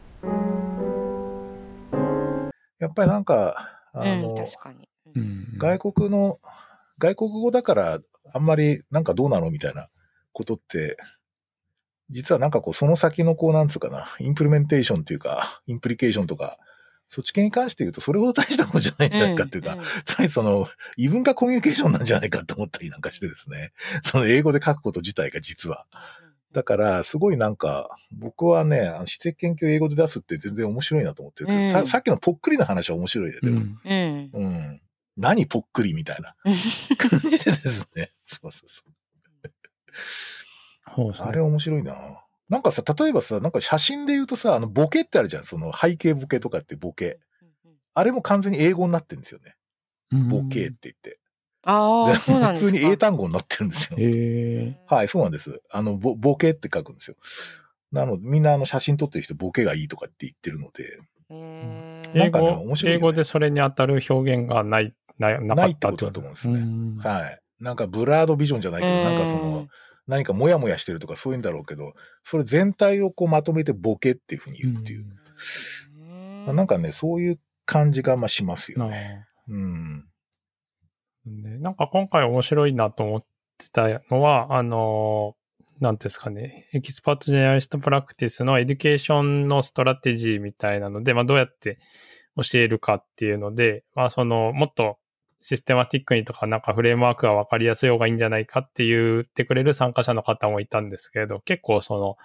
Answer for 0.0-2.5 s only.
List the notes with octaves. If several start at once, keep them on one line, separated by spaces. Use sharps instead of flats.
F#3 G#3 G#4
G3 B3
D3 C4 C#4 D#4 G#4